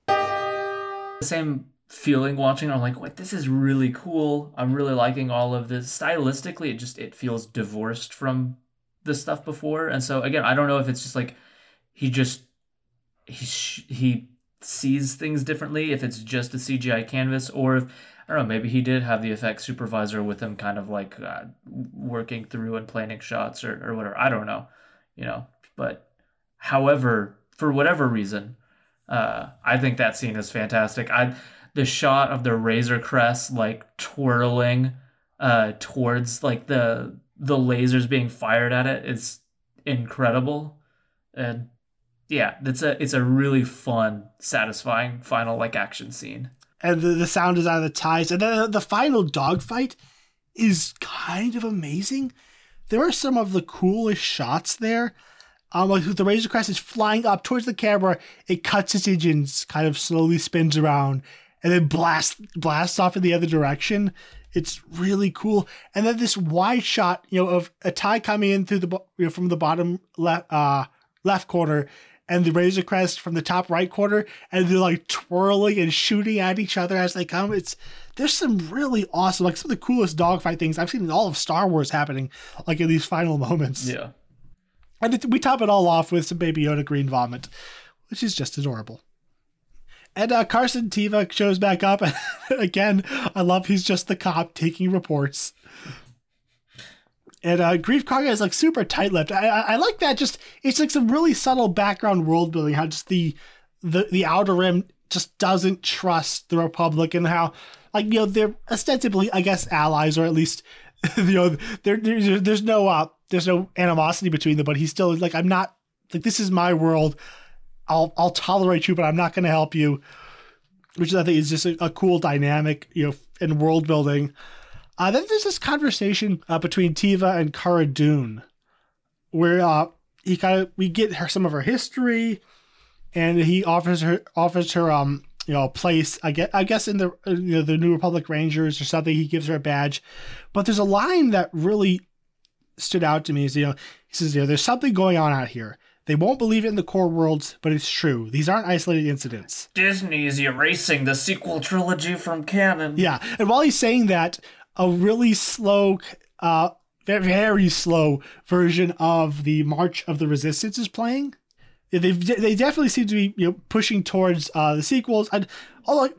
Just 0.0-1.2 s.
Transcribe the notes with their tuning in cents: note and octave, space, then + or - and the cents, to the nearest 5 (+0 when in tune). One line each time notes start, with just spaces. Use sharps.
G4 +5 D#5 -15